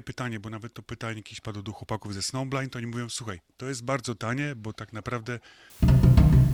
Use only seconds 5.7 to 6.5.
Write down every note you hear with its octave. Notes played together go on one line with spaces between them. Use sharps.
A#2
C3
C3
D#3
C3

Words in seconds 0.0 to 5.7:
pytanie, bo nawet to pytanie jakieś padło do chłopaków ze Snowblind, to oni mówią, słuchaj, to jest bardzo tanie, bo tak naprawdę